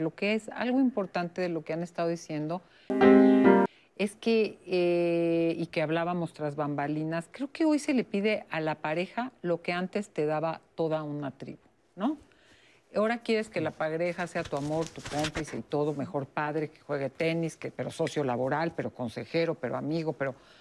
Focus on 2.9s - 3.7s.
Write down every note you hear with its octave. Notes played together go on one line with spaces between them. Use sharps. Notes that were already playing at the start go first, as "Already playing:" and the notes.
Already playing: G#3 C4 G4
G#3 C4 G4
G3 A#3 F4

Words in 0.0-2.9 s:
Lo que es algo importante de lo que han estado diciendo